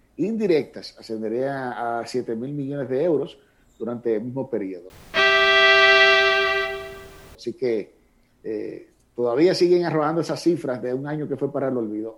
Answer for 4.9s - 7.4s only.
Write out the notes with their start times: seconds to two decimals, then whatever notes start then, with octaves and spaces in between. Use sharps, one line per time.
5.15 G4 E5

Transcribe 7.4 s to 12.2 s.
Así que eh, todavía siguen arrojando esas cifras de un año que fue para el olvido.